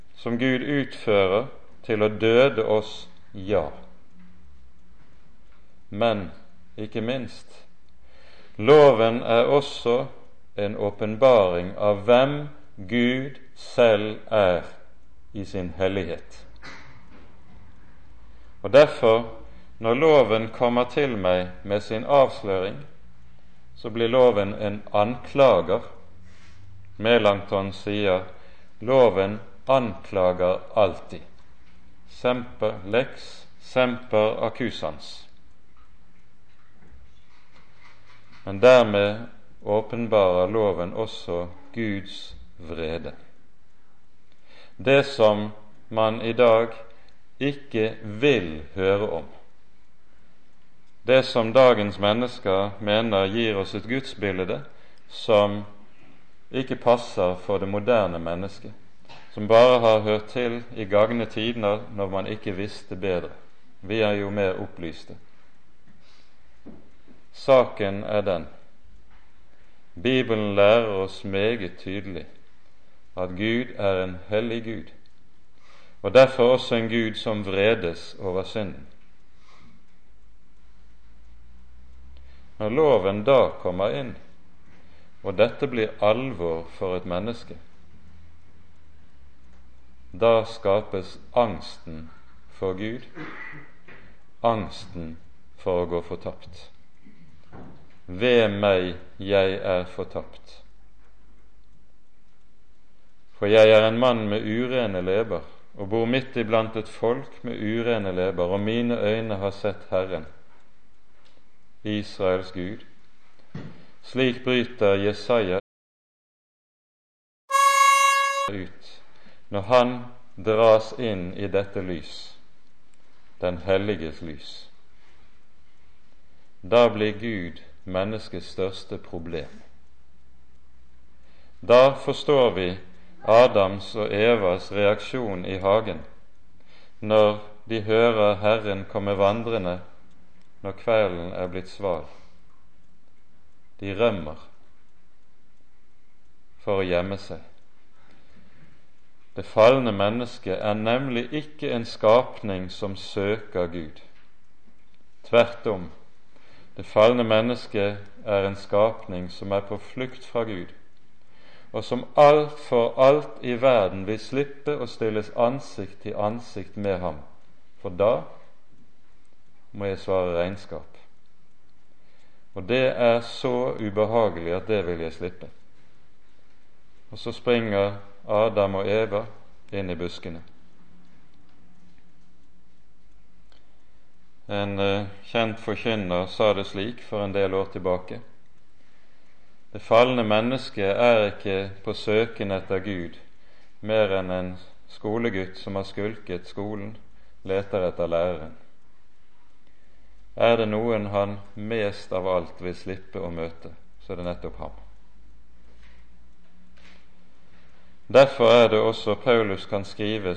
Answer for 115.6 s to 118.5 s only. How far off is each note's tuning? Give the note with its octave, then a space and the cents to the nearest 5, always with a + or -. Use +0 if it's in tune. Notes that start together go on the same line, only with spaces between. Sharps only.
C#5 +0 C#6 -40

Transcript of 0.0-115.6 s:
som Gud utfører til å døde oss, ja. Men ikke minst Loven er også en åpenbaring av hvem Gud selv er i sin hellighet. Og Derfor, når loven kommer til meg med sin avsløring, så blir loven en anklager. Melanchthon sier loven anklager alltid. Semper lex, semper accusans. Men dermed åpenbarer loven også Guds vrede. Det som man i dag ikke vil høre om. Det som dagens mennesker mener gir oss et gudsbilde som ikke passer for det moderne mennesket, som bare har hørt til i gagne tider når man ikke visste bedre. Vi er jo mer opplyste. Saken er den Bibelen lærer oss meget tydelig at Gud er en hellig Gud, og derfor også en Gud som vredes over synden. Når loven da kommer inn, og dette blir alvor for et menneske, da skapes angsten for Gud, angsten for å gå fortapt. Ved meg, jeg er fortapt. For jeg er en mann med urene leber og bor midt iblant et folk med urene leber, og mine øyne har sett Herren, Israels Gud. Slik bryter Jesaja